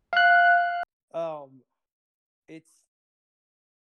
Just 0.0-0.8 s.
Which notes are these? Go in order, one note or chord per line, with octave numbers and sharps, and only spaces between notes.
F5 F#6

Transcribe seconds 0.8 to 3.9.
um, it's